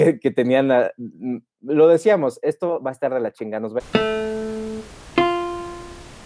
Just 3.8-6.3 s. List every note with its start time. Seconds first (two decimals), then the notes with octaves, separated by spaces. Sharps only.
3.95 A3
5.18 F4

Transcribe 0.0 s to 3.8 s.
que, tenían, la, mm, lo decíamos, esto va a estar de la chinga, nos va